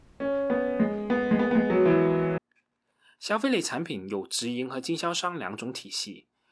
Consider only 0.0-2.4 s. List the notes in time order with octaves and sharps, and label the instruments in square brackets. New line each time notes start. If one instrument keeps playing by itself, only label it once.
[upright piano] C#4
B3
G#3
B3
G#3
B3
B3
G#3
F#3
E3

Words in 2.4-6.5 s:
消费类产品有直营和经销商两种体系，